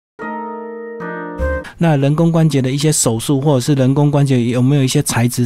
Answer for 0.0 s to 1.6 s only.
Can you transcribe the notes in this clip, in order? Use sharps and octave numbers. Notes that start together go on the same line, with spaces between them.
A3 D#4 A4 A#4 D#5
F3 D4 D#4
D2 C#3 C5